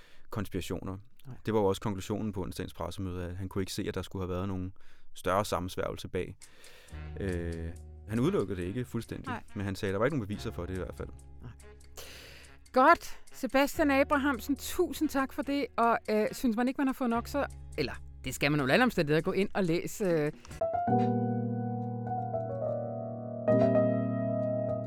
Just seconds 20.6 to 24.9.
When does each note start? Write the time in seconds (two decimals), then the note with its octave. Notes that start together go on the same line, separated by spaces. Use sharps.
20.61 E5
20.74 F5
20.87 A#2 G3 B3 F#5
22.07 F#5
22.17 F5
22.34 E5
22.49 C#5
22.62 D#5
22.66 D5
23.48 A#2 G3 C4 D#5
23.61 E5
23.75 D#5
24.69 D#5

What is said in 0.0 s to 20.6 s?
konspirationer. Nej. Det var jo også konklusionen på onsdagens pressemøde, at han kunne ikke se, at der skulle have været nogen større sammensværgelse bag. Øh, han udelukkede det ikke fuldstændig, Nej. men han sagde, at der var ikke nogen beviser for det i hvert fald. Nej. Godt. Sebastian Abrahamsen, tusind tak for det. Og øh, synes man ikke, man har fået nok, så... Eller, det skal man under alle omstændigheder gå ind og læse øh,